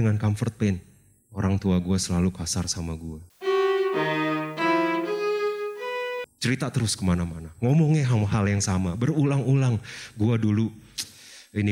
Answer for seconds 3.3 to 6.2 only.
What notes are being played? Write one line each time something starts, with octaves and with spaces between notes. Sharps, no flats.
F#4 G4
D#3 D#4
F3 E4
G#4
B4